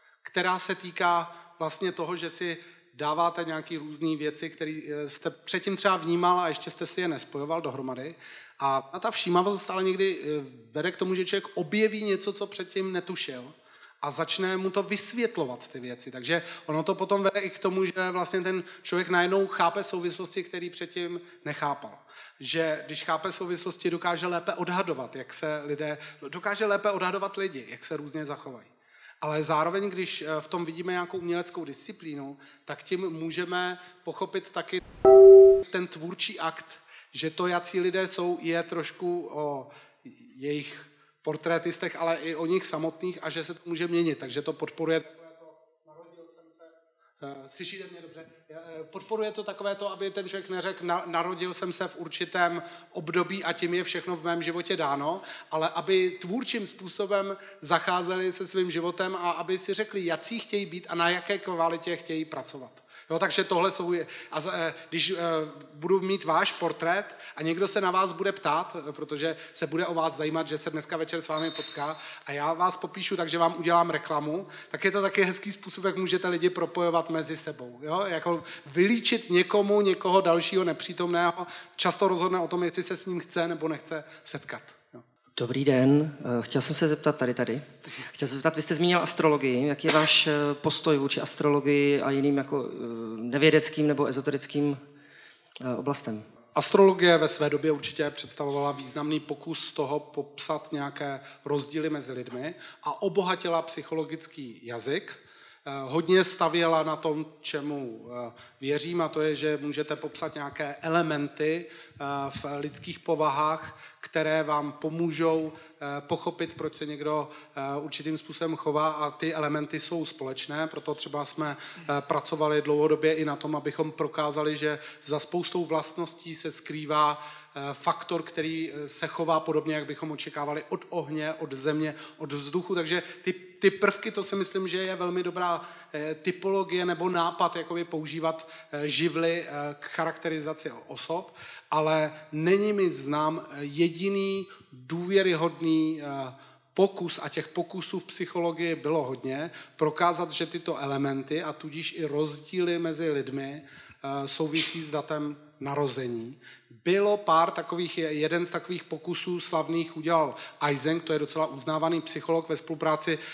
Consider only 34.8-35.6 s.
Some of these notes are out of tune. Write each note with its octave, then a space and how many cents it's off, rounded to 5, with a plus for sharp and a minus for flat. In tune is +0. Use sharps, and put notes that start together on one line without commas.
G4 -20 E5 -15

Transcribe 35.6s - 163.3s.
ten tvůrčí akt, že to, jaký lidé jsou, je trošku o jejich portrétistech, ale i o nich samotných a že se to může měnit. Takže to podporuje slyšíte mě dobře? Eh, podporuje to takové to, aby ten člověk neřekl, narodil jsem se v určitém období a tím je všechno v mém životě dáno, ale aby tvůrčím způsobem zacházeli se svým životem a aby si řekli, jaký chtějí být a na jaké kvalitě chtějí pracovat. Jo, takže tohle jsou... A eh, když eh, budu mít váš portrét a někdo se na vás bude ptát, eh, protože se bude o vás zajímat, že se dneska večer s vámi potká a já vás popíšu, takže vám udělám reklamu, tak je to taky hezký způsob, jak můžete lidi propojovat mezi sebou. Jo? Jako vylíčit někomu, někoho dalšího nepřítomného, často rozhodne o tom, jestli se s ním chce nebo nechce setkat. Dobrý den, eh, chtěl jsem se zeptat tady, tady. Chtěl jsem se zeptat, vy jste zmínil astrologii. Jaký je váš eh, postoj vůči astrologii a jiným jako eh, nevědeckým nebo ezoterickým oblastem? Astrologie ve své době určitě představovala významný pokus toho popsat nějaké rozdíly mezi lidmi a obohatila psychologický jazyk. Hodně stavěla na tom, čemu věřím, a to je, že můžete popsat nějaké elementy v lidských povahách, které vám pomůžou eh, pochopit, proč se někdo eh, určitým způsobem chová a ty elementy jsou společné, proto třeba jsme eh, pracovali dlouhodobě i na tom, abychom prokázali, že za spoustou vlastností se skrývá faktor, který se chová podobně, jak bychom očekávali od ohně, od země, od vzduchu, takže ty, ty prvky, to si myslím, že je velmi dobrá typologie nebo nápad, jakoby používat živly k charakterizaci osob ale není mi znám jediný důvěryhodný eh, pokus, a těch pokusů v psychologii bylo hodně, prokázat, že tyto elementy a tudíž i rozdíly mezi lidmi eh, souvisí s datem narození. Bylo pár takových, jeden z takových pokusů slavných udělal Eysenck, to je docela uznávaný psycholog ve spolupráci